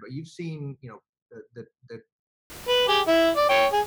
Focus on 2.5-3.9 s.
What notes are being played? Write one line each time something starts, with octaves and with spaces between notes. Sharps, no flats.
B4
G4 G#4
E4
D5
C#5 G5
G#4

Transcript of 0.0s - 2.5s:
But you've seen, you know, the, the